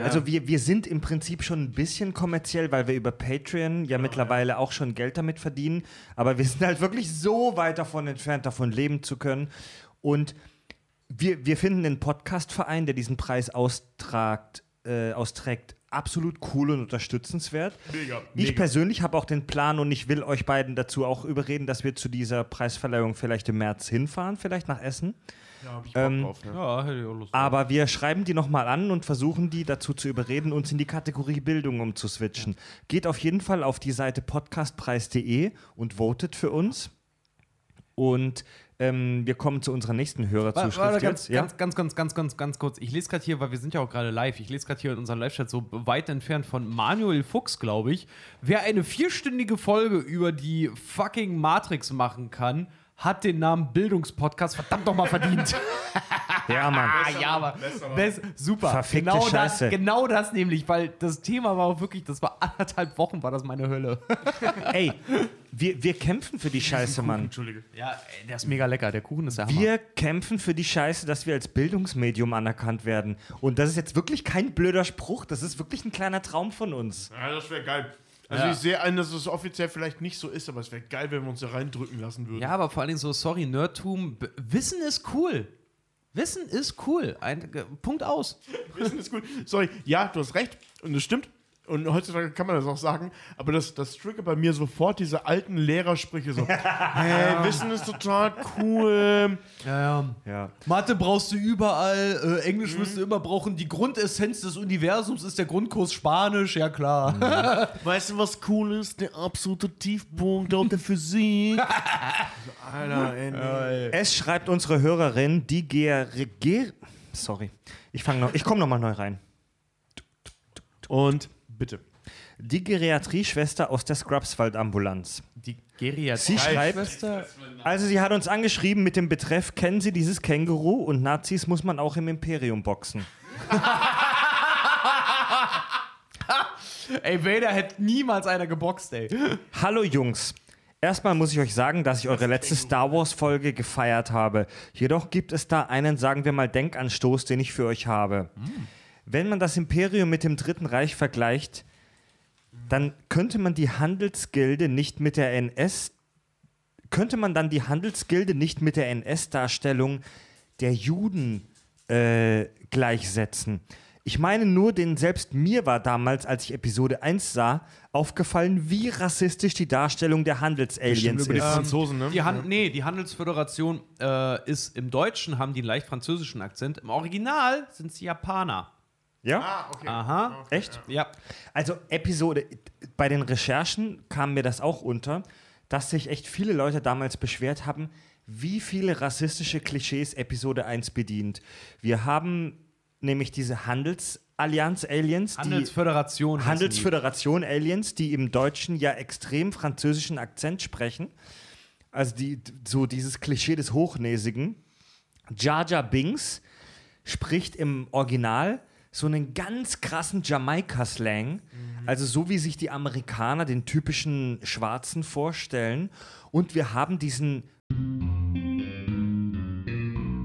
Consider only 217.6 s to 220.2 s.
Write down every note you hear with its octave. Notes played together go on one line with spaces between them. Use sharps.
C3
F2
C4
G2
G#2
F#2
A#2
B1